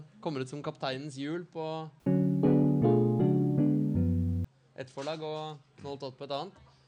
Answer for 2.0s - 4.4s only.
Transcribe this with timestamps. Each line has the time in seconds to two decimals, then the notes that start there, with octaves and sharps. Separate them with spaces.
2.06 D3 F#3 C#4
2.43 D3 F#3 B3 D4 G#4
2.81 B2 A3 D4 F4 G#4
3.19 C#3 F3 G#3 D4 F#4
3.58 D3 G#3 B3 D4
3.95 F#2 F3 B3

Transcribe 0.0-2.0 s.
kommer ut som Kapteinens jul på